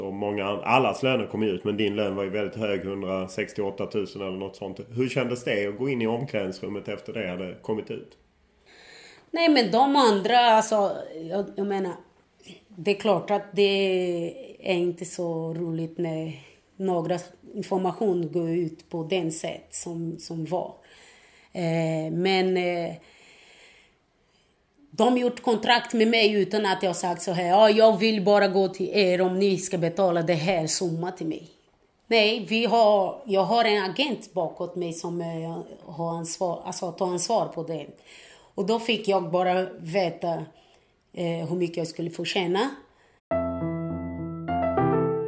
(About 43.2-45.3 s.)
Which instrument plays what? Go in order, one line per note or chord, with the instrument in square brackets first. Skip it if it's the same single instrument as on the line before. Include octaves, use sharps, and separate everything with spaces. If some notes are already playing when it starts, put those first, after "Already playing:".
[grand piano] F2 E5
E3
F2
E3
F2 F5
E5
C3 E3 G4
A4